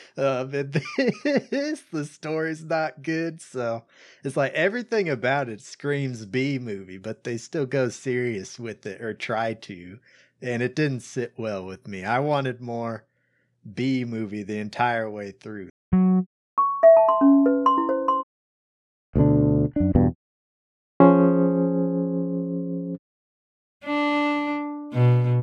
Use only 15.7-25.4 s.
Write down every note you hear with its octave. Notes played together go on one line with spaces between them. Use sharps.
F#3
C#6
E5
A5
C6
C#4
B4
C6
E4
C5
C6
D2 B2 D3 D4
F#2 D4
E2 G2 B2
F3 C#4 G#4 C5
D4
B2